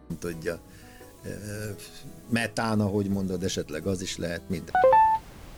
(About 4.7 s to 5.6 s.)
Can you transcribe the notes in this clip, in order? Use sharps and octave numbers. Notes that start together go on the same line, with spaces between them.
F#5
C5
A5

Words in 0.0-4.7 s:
tudja, metán, ahogy mondod, esetleg az is lehet mind.